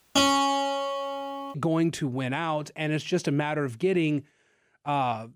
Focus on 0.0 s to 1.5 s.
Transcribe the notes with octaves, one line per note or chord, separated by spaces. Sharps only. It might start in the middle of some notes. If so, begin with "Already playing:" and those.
C#4